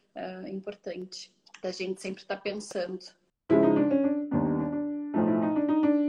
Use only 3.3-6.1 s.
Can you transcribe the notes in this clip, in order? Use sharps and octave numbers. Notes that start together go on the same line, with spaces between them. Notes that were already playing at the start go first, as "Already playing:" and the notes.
C#2 C#3 F3 G#3 E4
D#4
D4
C#4
D4
D#2 D#3 G3 B3 D4
D4
D4
D4
B1 A2 F3 A3 D#4
E4
D#4
D4
D#4
D4